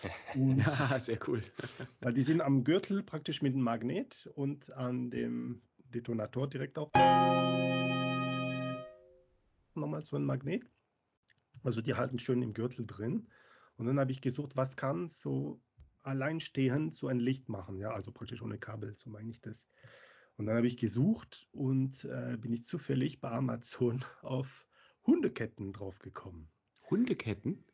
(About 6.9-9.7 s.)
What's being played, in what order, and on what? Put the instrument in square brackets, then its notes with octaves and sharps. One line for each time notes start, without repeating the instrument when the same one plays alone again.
[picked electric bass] C3 F3 [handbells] F#4 C5 [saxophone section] D#5 [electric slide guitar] G#5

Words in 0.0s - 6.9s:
Und ja, sehr cool. weil die sind am Gürtel praktisch mit einem Magnet und an dem Detonator direkt auch